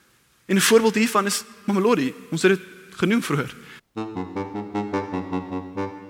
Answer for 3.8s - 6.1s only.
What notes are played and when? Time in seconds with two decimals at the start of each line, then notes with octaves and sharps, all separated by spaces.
3.97 A2
4.16 F#2
4.36 G2
4.54 G#2
4.74 G#2
4.93 G2
5.12 F#2
5.32 F#2
5.51 F#2
5.76 G2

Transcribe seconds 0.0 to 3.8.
En 'n voorbeeld hiervan is Mamelodi. Ons het dit genoem vroeër.